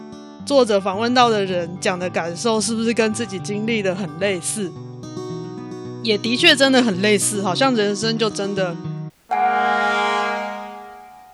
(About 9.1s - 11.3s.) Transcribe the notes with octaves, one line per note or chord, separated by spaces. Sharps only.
G#3 A#3 F#5 G#5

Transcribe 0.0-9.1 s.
作者访问到的人讲的感受是不是跟自己经历的很类似，也的确真的很类似，好像人生就真的